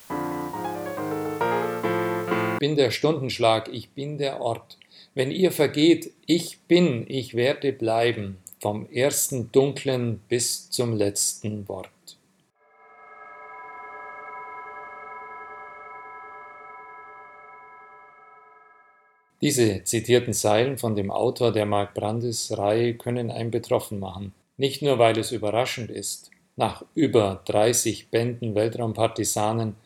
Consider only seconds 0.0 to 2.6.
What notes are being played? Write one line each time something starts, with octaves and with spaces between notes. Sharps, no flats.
F2 D3 F3 B5
B5
G#2 F3 A#5
G#5
D5
C#5
G#2 D#3 C5
A4
A4
A#2 F3 A#4
G#4
A4
A2 F3 A4
A2 F3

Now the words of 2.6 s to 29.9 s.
bin der Stundenschlag, ich bin der Ort. Wenn ihr vergeht, ich bin, ich werde bleiben, vom ersten dunklen bis zum letzten Wort. Diese zitierten Zeilen von dem Autor der Mark Brandis Reihe können einen betroffen machen, nicht nur weil es überraschend ist, nach über 30 Bänden Weltraumpartisanen